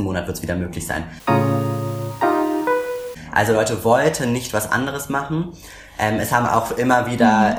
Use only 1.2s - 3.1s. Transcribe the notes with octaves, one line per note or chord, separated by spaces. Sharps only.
A2 C#3 F4 C#5 A#5 D#6
D#4 F4 G4 A#5
B4